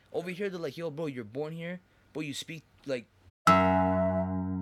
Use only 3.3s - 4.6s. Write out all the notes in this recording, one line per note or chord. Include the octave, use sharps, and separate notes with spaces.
F#2 E5 E6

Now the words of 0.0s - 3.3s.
Over here, they're like, yo, bro, you're born here, bro. You speak like